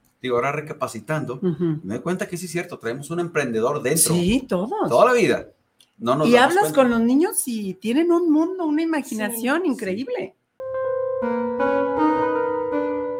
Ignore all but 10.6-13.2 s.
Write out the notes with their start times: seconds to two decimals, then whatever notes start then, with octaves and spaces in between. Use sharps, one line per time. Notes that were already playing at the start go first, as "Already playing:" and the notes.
Already playing: C5
10.74 C5
10.85 B4
11.22 A#3 B4
11.59 C#4 B4
11.97 D#4 A#4
12.09 B4
12.23 B4
12.35 A#4
12.72 D4 B4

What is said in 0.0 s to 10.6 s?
digo, ahora recapacitando, me doy cuenta que sí es cierto, traemos un emprendedor dentro, Sí, todos. toda la vida. No nos y hablas cuenta. con los niños y tienen un mundo, una imaginación Sí, increíble.